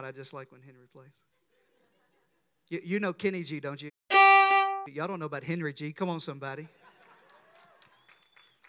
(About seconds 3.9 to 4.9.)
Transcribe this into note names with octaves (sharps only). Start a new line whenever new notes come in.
G4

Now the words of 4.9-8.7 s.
Y'all don't know about Henry G. Come on, somebody.